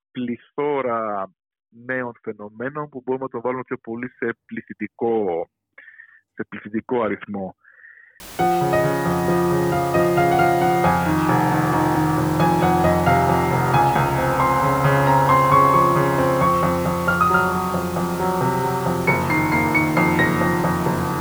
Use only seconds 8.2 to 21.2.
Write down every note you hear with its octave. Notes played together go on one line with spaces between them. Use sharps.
F3 F#5
C#3
D#5
C#3
F2
F3
C#3
F3 F5
F3 D#5
C#3 F5
F#5
F3 F5
F3 F#5
F2 G#5
D#3
F1
D#3
D#3
D#3
F1
F2 G#5
F2 F#5
F2 D#5
C3 F5
F2
F1
C#2 G#5
C#2
C4
C4 C6
C#3
C#3
C4 A#5
C4 C6
C#3 C#6
F3 C#6
C#3
C4
F2 C#6
F2
F2
F2 F6
D#6
F#3 F6
F#3
F2
F2
F#3
C3
F#3
F2
F#1 C#7
D#3 C7
A#3 C7
D#3 C#7
F2 C7
F#1 A#6
F2
F2
F#1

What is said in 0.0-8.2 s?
πληθώρα νέων φαινομένων που μπορούμε να το βάλουμε πιο πολύ σε πληθυντικό, σε πληθυντικό αριθμό.